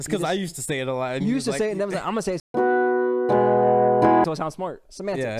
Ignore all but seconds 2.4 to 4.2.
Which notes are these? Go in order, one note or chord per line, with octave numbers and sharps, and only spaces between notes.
B3 F#4 B4
B2 G#3 B3
G#3 B3 E4 G#4